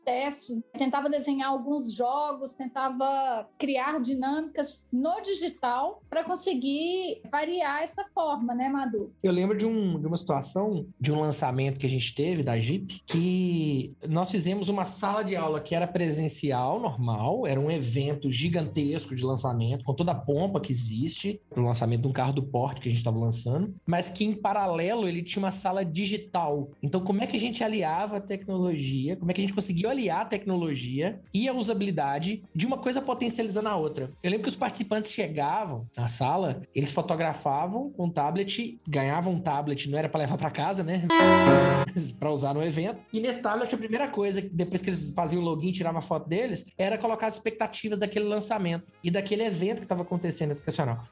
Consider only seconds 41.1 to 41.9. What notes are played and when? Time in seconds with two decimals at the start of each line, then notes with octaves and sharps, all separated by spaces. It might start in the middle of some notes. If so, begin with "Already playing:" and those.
Already playing: E4
41.19 F#2
41.46 C#3 F3